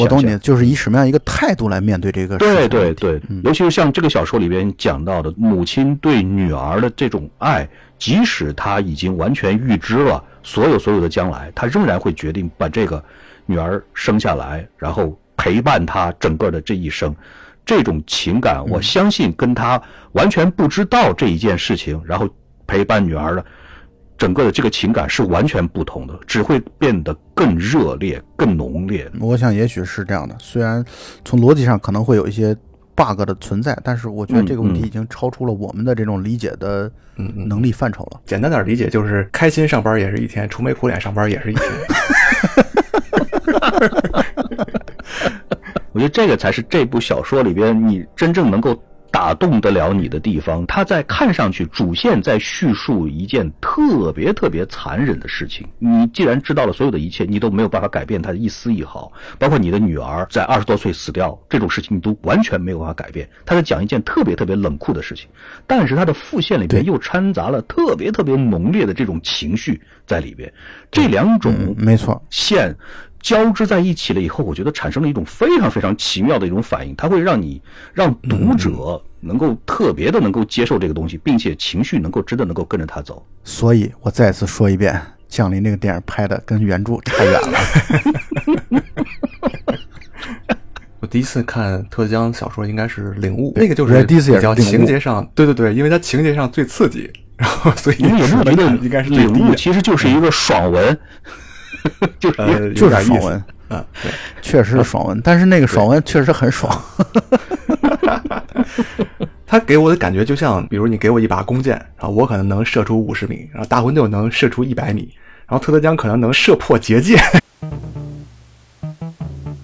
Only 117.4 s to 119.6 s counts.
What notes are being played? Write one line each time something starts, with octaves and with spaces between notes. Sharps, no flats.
D#3
C2 A#2 D3
D#3
D3
D#3
E3
D#2 C#3 E3
D3